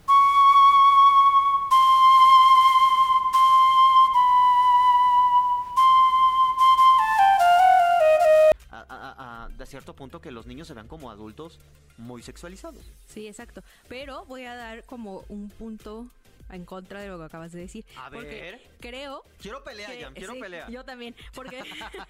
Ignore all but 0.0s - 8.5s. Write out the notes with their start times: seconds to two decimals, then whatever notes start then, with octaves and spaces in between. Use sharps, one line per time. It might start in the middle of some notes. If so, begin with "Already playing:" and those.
0.08 C#6
1.71 C6
3.33 C6
4.14 B5
5.77 C6
6.58 C6
6.78 C6
6.99 A5
7.19 G5
7.39 F5
7.59 F#5
7.80 F5
8.00 D#5
8.20 F5
8.25 D#5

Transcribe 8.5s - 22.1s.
a- a- de cierto punto que los niños se vean como adultos muy sexualizados. Sí, exacto. Pero voy a dar como un punto en contra de lo que acabas de decir. A Porque ver. creo Quiero pelea, que- Yam, quiero sí, pelea. Yo también, porque